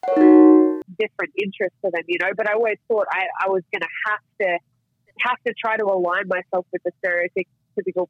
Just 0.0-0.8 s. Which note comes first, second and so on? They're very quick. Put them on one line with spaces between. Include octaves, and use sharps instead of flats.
F#5 C#5 A#4 D#4 F#4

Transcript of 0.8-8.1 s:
different interests for them. You know, but I always thought I, I was going to have to have to try to align myself with the stereotypical